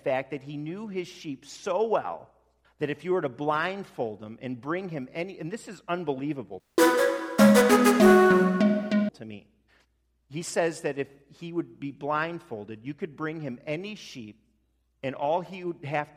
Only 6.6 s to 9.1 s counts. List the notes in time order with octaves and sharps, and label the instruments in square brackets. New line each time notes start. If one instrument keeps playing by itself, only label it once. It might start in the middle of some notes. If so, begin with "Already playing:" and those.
[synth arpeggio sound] E4 [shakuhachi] B4
[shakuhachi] C#5
[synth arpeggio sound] G#3 [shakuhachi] C#5
[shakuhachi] B4
[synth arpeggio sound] B3 [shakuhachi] G#4
[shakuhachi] G#4
[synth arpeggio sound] G#3 [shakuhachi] F#4
[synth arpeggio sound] F#3
G#3
G#3